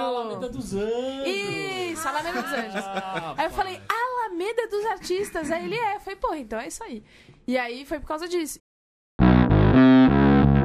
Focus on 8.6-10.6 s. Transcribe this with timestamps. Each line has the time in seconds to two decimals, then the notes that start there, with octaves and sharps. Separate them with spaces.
9.20 B1
9.50 G#1
9.73 C3
10.09 C#2
10.43 C#2